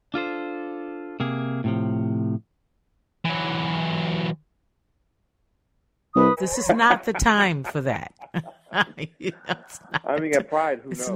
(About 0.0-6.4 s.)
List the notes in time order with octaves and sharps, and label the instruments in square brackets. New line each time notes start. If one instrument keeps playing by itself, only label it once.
[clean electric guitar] D4 F4 A4 C5
C3 A#3 G#4
A2 C3 F3
[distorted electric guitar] E3 F#3
[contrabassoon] C2 [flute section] B4 D#6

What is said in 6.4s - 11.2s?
This is not the time for that. You know, I mean, the at Pride, who It's knows?